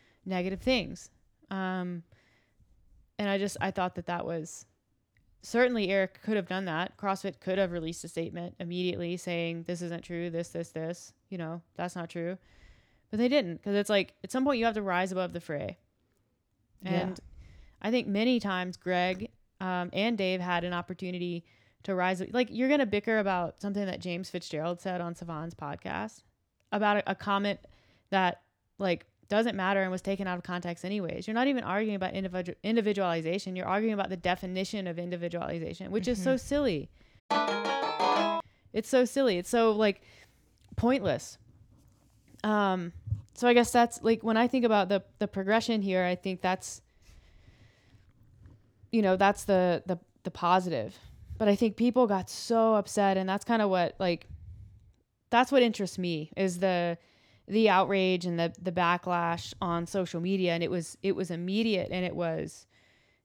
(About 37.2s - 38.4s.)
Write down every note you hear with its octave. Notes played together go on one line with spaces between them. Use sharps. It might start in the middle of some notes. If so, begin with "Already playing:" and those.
A3 D4 B4
G#3 A#4
C#4 A#4
D#3 A4
F#3 B3 D4 G#4
F4
G#3 E4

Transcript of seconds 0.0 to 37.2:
negative things. Um, and I just I thought that that was certainly Eric could have done that. CrossFit could have released a statement immediately saying this isn't true, this this this. You know, that's not true. But they didn't because it's like at some point you have to rise above the fray. Yeah. And I think many times Greg um, and Dave had an opportunity to rise. Like you're gonna bicker about something that James Fitzgerald said on Sevan's podcast about a, a comment that like doesn't matter and was taken out of context anyways. You're not even arguing about individual individualization. You're arguing about the definition of individualization, which is so silly.